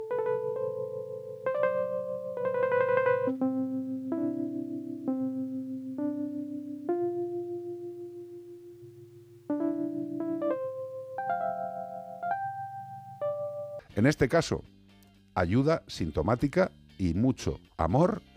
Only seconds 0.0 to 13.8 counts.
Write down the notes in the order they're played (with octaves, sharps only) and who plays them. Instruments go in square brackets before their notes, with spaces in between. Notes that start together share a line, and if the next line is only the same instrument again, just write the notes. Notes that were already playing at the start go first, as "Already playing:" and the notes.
Already playing: [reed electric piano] A4
B4
A4
B4
C5
C5
D5
C5
B4
C5
B4
C5
B4
C5
B4
C5
B4
C4
C4
E4
D4
C4
D4
F4
D4
E4
E4
D5
C5
G5
F5
E5
F5
G5
D5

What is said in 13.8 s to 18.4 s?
En este caso, ayuda sintomática y mucho amor